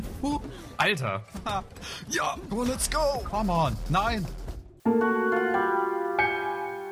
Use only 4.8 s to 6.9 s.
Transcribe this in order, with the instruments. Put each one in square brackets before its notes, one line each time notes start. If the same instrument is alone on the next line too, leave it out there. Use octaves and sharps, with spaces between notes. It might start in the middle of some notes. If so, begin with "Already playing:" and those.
[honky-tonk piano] A3 A#3 A5
[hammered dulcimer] F#4
F4 F#5
[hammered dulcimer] G3 [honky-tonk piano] G5
[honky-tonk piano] G#5 G6 C#7